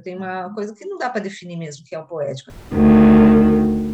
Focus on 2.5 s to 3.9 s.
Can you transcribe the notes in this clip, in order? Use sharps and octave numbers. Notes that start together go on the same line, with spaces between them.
D2 D#3